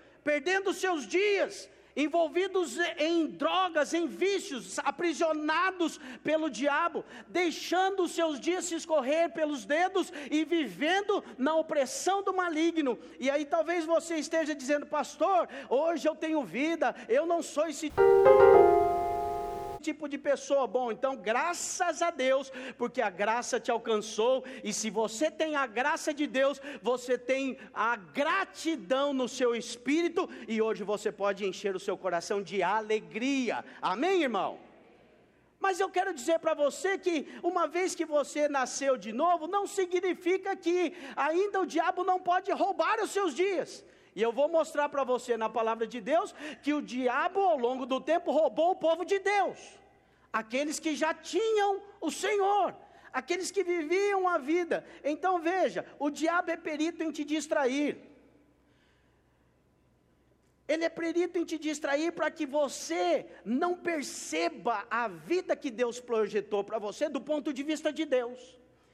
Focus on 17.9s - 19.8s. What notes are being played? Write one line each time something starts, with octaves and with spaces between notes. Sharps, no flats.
G4 A#4
G#4 C5
G4 A#4
F4 G#4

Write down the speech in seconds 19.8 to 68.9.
tipo de pessoa. Bom, então graças a Deus, porque a graça te alcançou, e se você tem a graça de Deus, você tem a gratidão no seu espírito, e hoje você pode encher o seu coração de alegria Amém, irmão? Mas eu quero dizer para você que, uma vez que você nasceu de novo, não significa que ainda o diabo não pode roubar os seus dias. E eu vou mostrar para você na palavra de Deus que o diabo, ao longo do tempo, roubou o povo de Deus, aqueles que já tinham o Senhor, aqueles que viviam a vida. Então veja: o diabo é perito em te distrair. Ele é perito em te distrair para que você não perceba a vida que Deus projetou para você do ponto de vista de Deus.